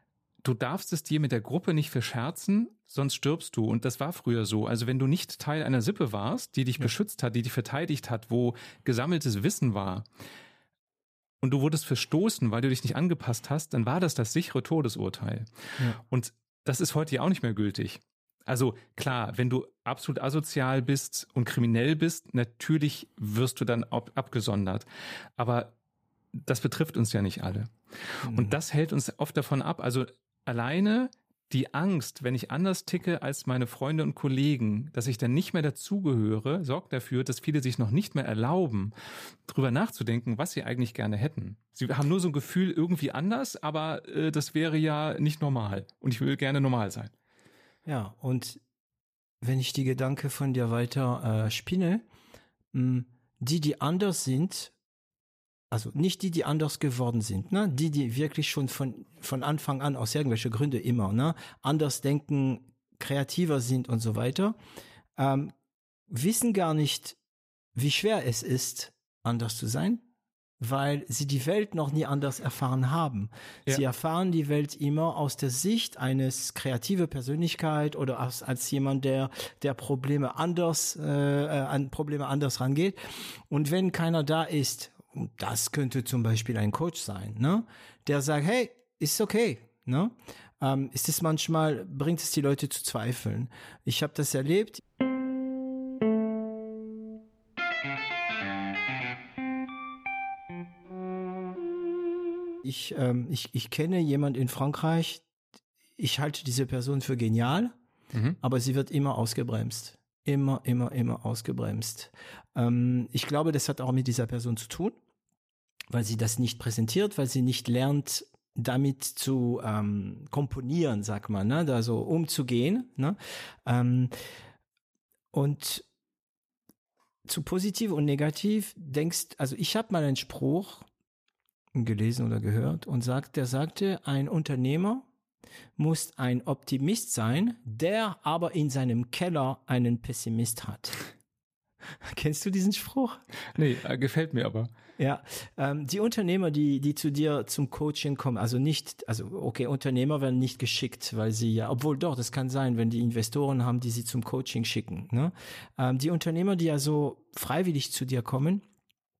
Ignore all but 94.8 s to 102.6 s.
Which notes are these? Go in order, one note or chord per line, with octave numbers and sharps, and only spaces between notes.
C4
A3
F4
E5
C#3
A4
F4
A3
G2
G#4
C3
B2
C4
D6
G5
F3
F#3
F4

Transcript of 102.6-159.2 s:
Ich ähm, ich ich kenne jemand in Frankreich. Ich halte diese Person für genial mhm. aber sie wird immer ausgebremst. Immer, immer, immer ausgebremst. Ähm, ich glaube, das hat auch mit dieser Person zu tun, weil sie das nicht präsentiert, weil sie nicht lernt, damit zu ähm, komponieren, sag mal, ne, da so umzugehen. Ne? Ähm, und zu positiv und negativ denkst, also ich habe mal einen Spruch gelesen oder gehört und sagt, der sagte, ein Unternehmer muss ein Optimist sein, der aber in seinem Keller einen Pessimist hat. Kennst du diesen Spruch? Nee, äh, gefällt mir aber. Ja, ähm, die Unternehmer, die die zu dir zum Coaching kommen, also nicht, also okay, Unternehmer werden nicht geschickt, weil sie ja, obwohl doch, das kann sein, wenn die Investoren haben, die sie zum Coaching schicken. Ne? Ähm, die Unternehmer, die ja so freiwillig zu dir kommen,